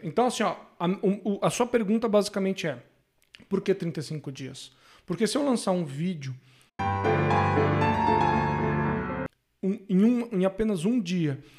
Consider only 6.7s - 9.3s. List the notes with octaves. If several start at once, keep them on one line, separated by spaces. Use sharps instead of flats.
G2 G5
D3 F3 A3 D4 G5
G2 G#5
D3 F3 A3 D4
D2 A5
A#5
D3 F3 A3 A5
G#5
D2
D3 F3 A3
B1
C4